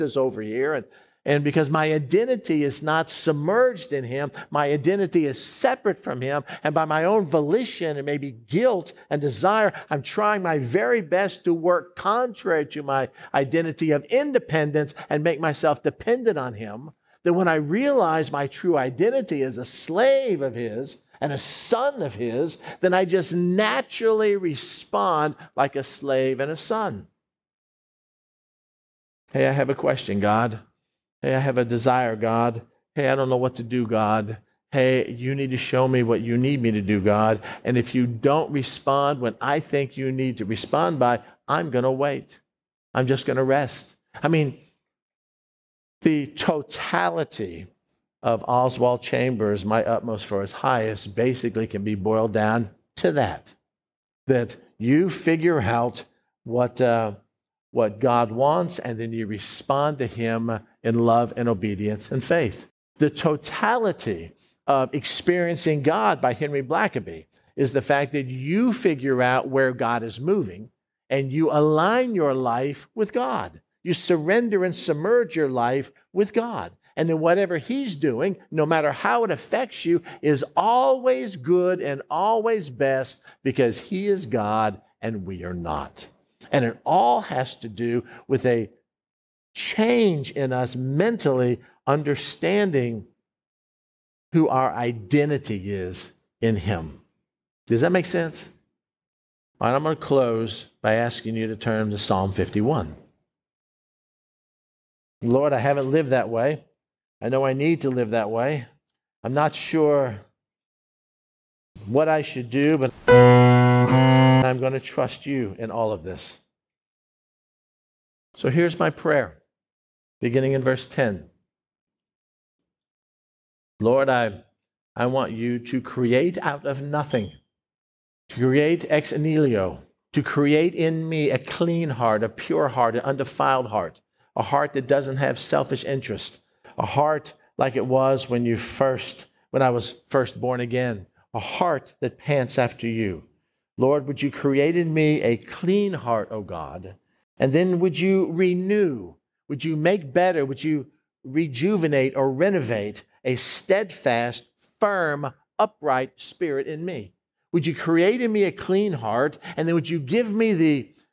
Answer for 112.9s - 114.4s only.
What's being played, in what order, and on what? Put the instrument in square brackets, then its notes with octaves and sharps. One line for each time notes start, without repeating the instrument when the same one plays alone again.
[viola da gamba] B2 [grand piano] B4
[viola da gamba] C3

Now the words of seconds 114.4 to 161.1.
I'm going to trust you in all of this. So here's my prayer, beginning in verse 10. Lord, I, I want you to create out of nothing, to create ex nihilo, to create in me a clean heart, a pure heart, an undefiled heart, a heart that doesn't have selfish interest, a heart like it was when you first, when I was first born again, a heart that pants after you. Lord, would you create in me a clean heart, O God, and then would you renew? Would you make better? Would you rejuvenate or renovate a steadfast, firm, upright spirit in me? Would you create in me a clean heart? And then would you give me the